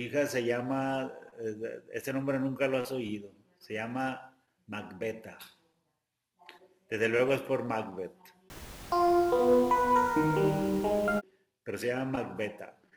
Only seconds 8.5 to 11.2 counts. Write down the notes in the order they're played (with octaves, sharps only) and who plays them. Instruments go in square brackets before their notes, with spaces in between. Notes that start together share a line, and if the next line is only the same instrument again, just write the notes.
[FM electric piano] F4
B3
B4
A#4
D#3
G3
G#3
F5